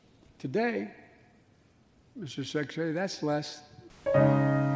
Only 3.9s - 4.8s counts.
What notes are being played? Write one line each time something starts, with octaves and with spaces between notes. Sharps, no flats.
C#5
C#3 G#3 D#4 D#5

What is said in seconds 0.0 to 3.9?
Today, Mr. Secretary, that's less